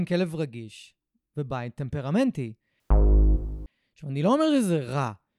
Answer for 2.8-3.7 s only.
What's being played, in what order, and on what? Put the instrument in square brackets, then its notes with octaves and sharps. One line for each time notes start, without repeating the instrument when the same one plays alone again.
[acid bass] G#1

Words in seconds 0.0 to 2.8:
כלב רגיש, ובית טמפרמנטי.